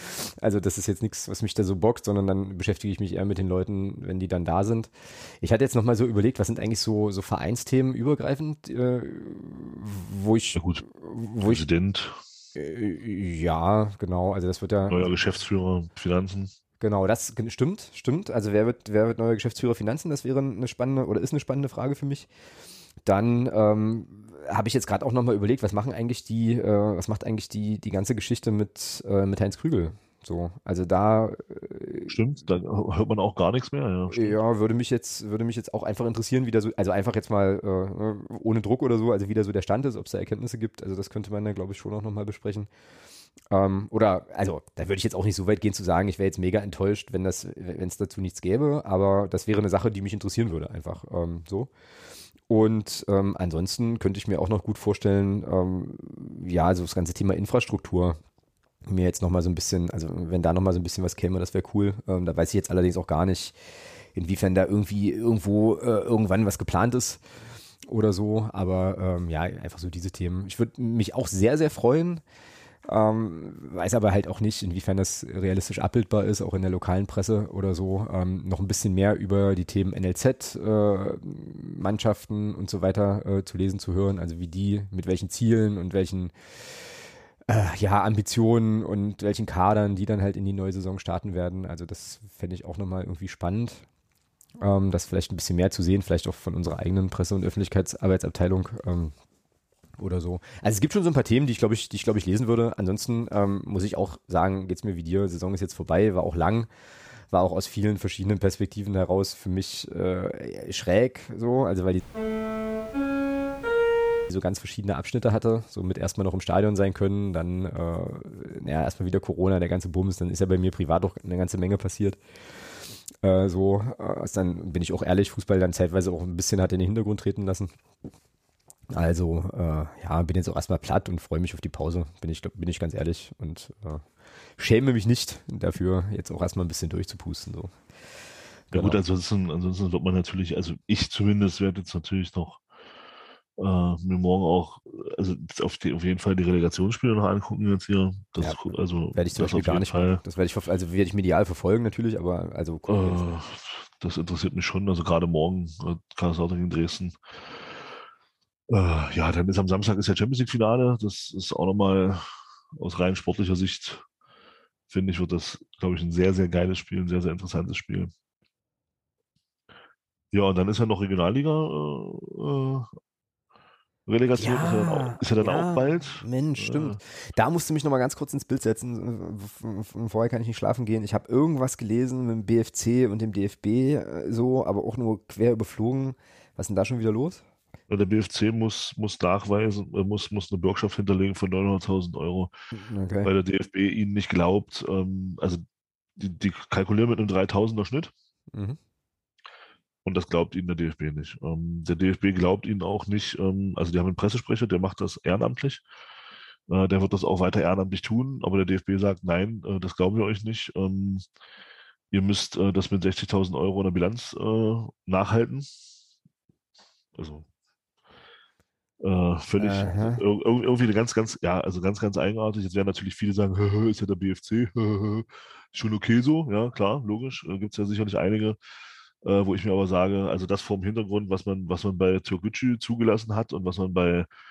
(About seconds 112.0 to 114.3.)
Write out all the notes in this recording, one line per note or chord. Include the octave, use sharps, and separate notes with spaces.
A3
C#4
A#4